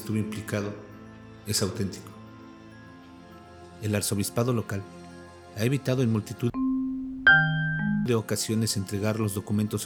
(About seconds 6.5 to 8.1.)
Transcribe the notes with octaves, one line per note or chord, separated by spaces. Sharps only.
C4
D#3 G5 F6 G6
G#3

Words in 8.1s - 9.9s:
de ocasiones entregar los documentos